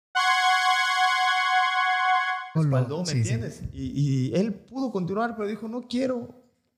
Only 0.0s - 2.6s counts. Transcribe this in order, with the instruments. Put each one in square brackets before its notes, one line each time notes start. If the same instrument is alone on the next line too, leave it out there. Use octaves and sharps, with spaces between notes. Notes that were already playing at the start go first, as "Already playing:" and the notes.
[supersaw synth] F#5 C6 C#6 G#6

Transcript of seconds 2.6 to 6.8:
Lo respaldó, ¿me entiendes? Y, y, él pudo continuar, pero dijo, no quiero,